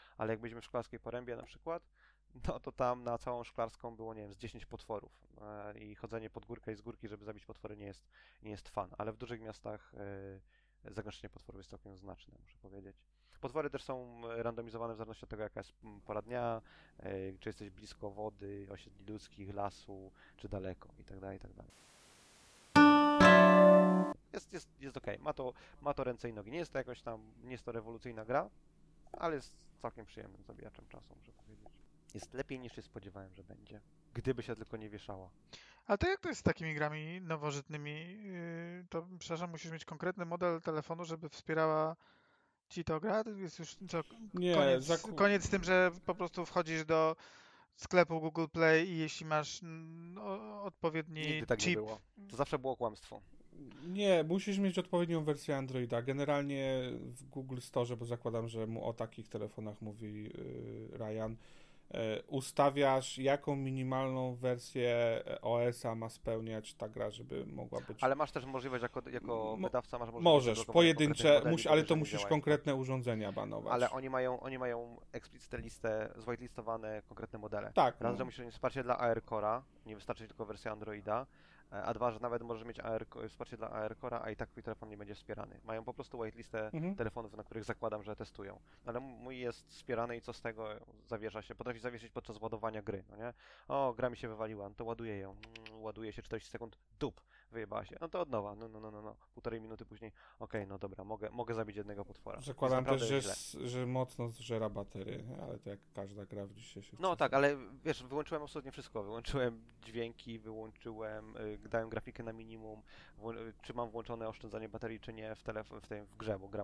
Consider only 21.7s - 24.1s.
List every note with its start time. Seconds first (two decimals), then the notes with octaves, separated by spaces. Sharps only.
22.76 D4
23.20 F#3 E4 F4 D5 E5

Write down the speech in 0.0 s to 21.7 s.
ale jak byliśmy w Szklarskiej Porębie na przykład, no to tam na całą Szklarską było, nie wiem, z 10 potworów e, i chodzenie pod górkę i z górki, żeby zabić potwory nie jest, nie jest fan, ale w dużych miastach e, zagęszczenie potworów jest całkiem znaczne, muszę powiedzieć. Potwory też są e, randomizowane w zależności od tego, jaka jest pora dnia, czy jesteś blisko wody, osiedli ludzkich, lasu, czy daleko i tak dalej, i tak.